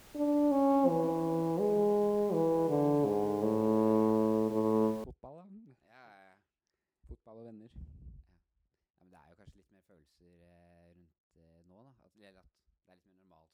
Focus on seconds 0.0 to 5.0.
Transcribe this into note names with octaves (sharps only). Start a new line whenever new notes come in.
D4
C#4
E3
G#3
E3
D3
G#2
A2
A2